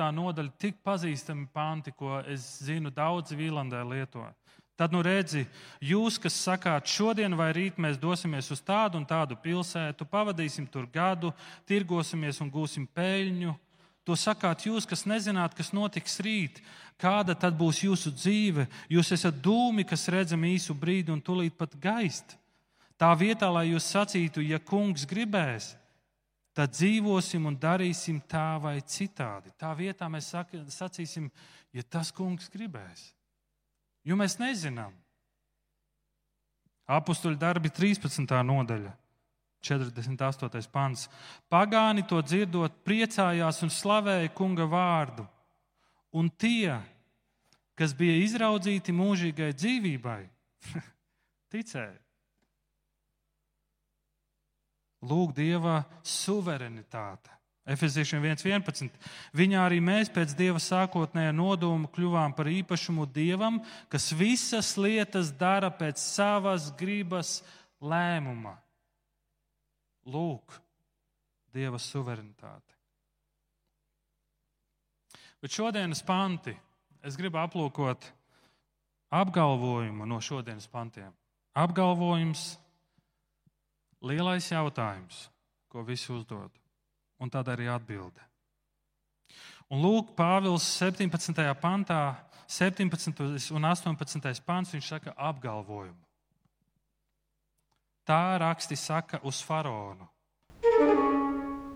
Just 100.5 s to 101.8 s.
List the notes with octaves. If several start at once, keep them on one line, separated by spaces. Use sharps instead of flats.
A#4
A4
D4
G#4
C#4